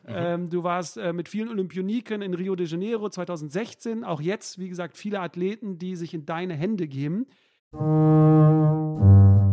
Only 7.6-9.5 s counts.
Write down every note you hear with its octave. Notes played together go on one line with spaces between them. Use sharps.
D#3
G2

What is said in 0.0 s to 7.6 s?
Ähm, du warst äh, mit vielen Olympioniken in Rio de Janeiro 2016. Auch jetzt, wie gesagt, viele Athleten, die sich in deine Hände geben.